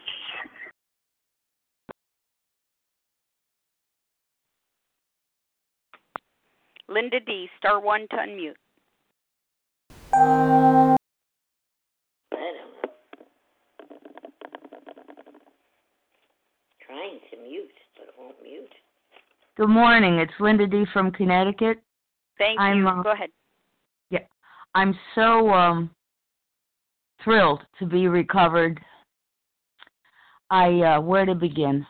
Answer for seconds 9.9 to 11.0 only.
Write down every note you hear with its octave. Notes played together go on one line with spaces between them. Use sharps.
D#3 C4 G5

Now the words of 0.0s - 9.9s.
Linda D, star one to unmute.